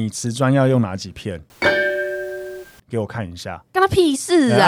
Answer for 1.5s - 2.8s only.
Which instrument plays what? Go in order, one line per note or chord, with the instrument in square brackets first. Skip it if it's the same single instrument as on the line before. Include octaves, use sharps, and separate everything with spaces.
[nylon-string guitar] F#4 D5 [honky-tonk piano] G6 A6 C#7